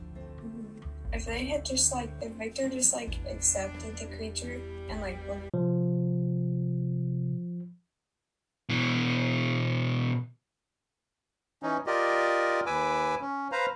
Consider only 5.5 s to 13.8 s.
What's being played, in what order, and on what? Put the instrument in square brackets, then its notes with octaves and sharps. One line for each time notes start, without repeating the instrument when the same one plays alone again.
[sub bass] C3 [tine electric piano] F3
[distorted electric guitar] B2 E3
[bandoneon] E3 C#4 D#4
F4 G4 A#4 D5 D#5
D#2 B4 G#5 D6 E6
C#4
B4 C5 F5 A#5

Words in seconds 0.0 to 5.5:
Mm-hmm. If they had just like, if Victor just like accepted the creature and like looked